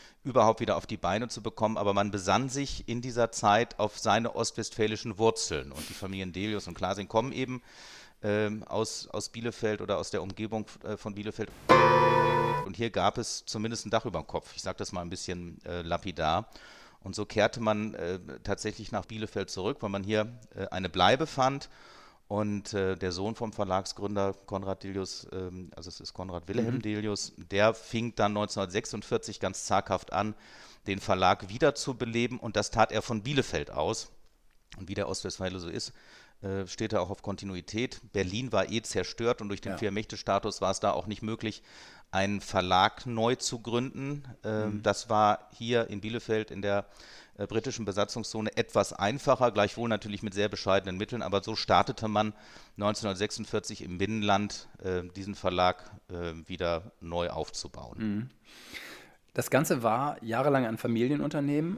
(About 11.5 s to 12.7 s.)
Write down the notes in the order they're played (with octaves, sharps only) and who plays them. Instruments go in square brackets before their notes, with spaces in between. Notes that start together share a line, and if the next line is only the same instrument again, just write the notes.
[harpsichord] D2 [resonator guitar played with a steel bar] A#2 [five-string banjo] F#4 C5 [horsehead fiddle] A4 B4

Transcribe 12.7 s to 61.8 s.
Und hier gab es zumindest ein Dach über dem Kopf. Ich sage das mal ein bisschen äh, lapidar. Und so kehrte man äh, tatsächlich nach Bielefeld zurück, weil man hier äh, eine Bleibe fand. Und äh, der Sohn vom Verlagsgründer Konrad Delius, ähm, also es ist Konrad Wilhelm Delius, der fing dann 1946 ganz zaghaft an, den Verlag wiederzubeleben. Und das tat er von Bielefeld aus. Und wie der Ostwestfale so ist, äh, steht er auch auf Kontinuität. Berlin war eh zerstört und durch den Ja. Vier-Mächte-Status war es da auch nicht möglich, einen Verlag neu zu gründen. Ähm, Das war hier in Bielefeld in der äh, britischen Besatzungszone etwas einfacher, gleichwohl natürlich mit sehr bescheidenen Mitteln, aber so startete man 1946 im Binnenland äh, diesen Verlag wieder neu aufzubauen. Das Ganze war jahrelang ein Familienunternehmen.